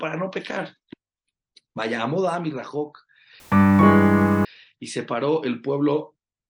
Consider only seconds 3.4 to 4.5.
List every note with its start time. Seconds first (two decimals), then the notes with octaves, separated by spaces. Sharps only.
3.52 G2 D6
3.79 E3 G#3 C#6